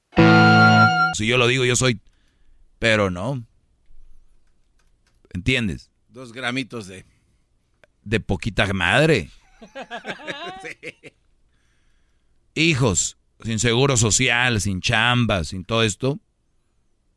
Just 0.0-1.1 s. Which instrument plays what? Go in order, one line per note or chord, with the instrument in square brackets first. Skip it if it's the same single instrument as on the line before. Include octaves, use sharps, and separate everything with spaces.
[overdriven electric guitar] A2 [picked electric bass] E3 [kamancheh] F#5 F6